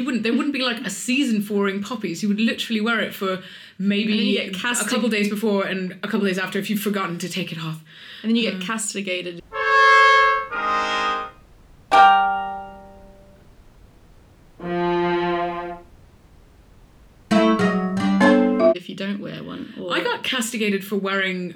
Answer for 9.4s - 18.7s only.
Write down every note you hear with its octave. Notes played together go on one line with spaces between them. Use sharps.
A4 C5 C#5
G#3 C4 D4 D#4 A#4 D#6
G3 G4 A#4
F3
A3 E4 E5
F#3 G#4 D#5
G3 D4
B3 C4 D4 A4 C5 C#5
F4 E5